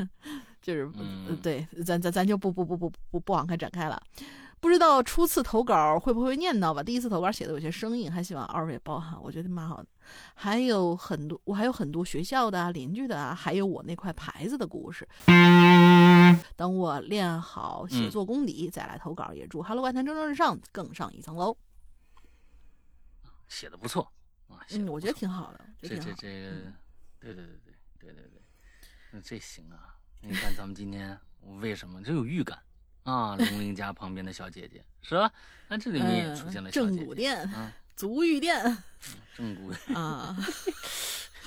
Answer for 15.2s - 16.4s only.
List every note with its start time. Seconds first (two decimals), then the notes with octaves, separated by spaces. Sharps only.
15.29 F3